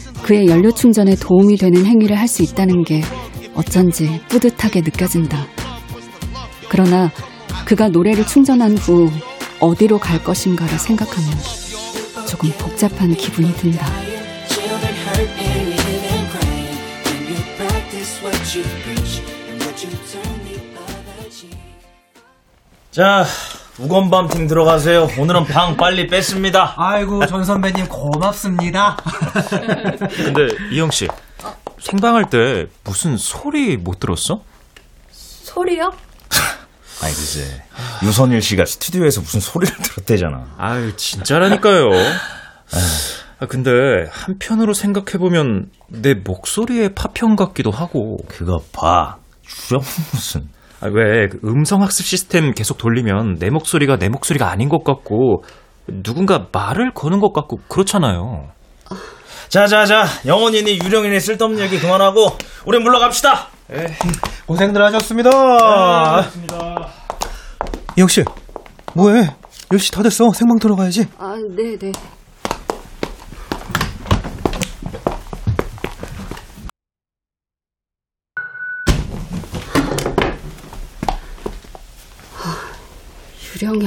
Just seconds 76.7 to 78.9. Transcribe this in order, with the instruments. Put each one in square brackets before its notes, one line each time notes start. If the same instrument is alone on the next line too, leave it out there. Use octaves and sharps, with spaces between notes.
[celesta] F#6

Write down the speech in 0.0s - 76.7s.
그의 연료 충전에 도움이 되는 행위를 할수 있다는 게 어쩐지 뿌듯하게 느껴진다. 그러나 그가 노래를 충전한 후 어디로 갈 것인가를 생각하면 조금 복잡한 기분이 든다. 자, 우건밤 팀 들어가세요. 오늘은 방 빨리 뺐습니다. 아이고, 전 선배님 고맙습니다. 근데 이영 씨 생방할 때 무슨 소리 못 들었어? 소리요? 아니 글쎄 유선일 씨가 스튜디오에서 무슨 소리를 들었대잖아. 아유 진짜라니까요. 아 근데 한편으로 생각해 보면 내 목소리의 파편 같기도 하고. 그거 봐. 주영 무슨. 아, 왜그 음성 학습 시스템 계속 돌리면 내 목소리가 내 목소리가 아닌 것 같고 누군가 말을 거는 것 같고 그렇잖아요. 자자자 영원이니 유령이니 쓸데없는 얘기 그만하고 우리 물러갑시다. 고생들 하셨습니다. 이영 씨, 뭐해? 10시 다 됐어. 생방 들어가야지. 아, 네, 네.